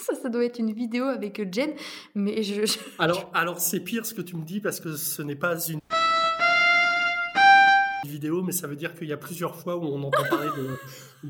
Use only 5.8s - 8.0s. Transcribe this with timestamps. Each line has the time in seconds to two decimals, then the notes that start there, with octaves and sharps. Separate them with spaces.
5.92 E5
6.40 F5
7.35 G5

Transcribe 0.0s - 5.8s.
ça, doit être une vidéo avec Jen, mais je... Alors, alors c'est pire ce que tu me dis parce que ce n'est pas une